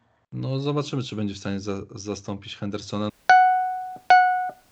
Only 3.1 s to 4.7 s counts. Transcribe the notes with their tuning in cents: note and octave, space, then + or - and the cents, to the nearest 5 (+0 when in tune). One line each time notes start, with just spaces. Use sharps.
F#5 +0
F#5 -15